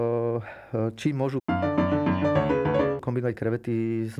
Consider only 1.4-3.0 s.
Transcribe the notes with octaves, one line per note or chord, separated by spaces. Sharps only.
F#2 F5
D3 D5
F#2 D5
D3
F#2
D3 D5
D2 C#5
C#3 B4
D2 B4
C#5
C#3 D5